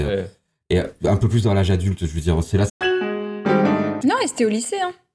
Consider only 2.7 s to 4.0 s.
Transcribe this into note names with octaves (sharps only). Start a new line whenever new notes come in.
F#4 G#6 E7 F#7
G#3
D#3 G3 G#3 C4 G4
G#2 A3 D4 D#4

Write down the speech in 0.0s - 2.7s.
euh, Ouais. Et un peu plus dans l'âge adulte, je veux dire, c'est là...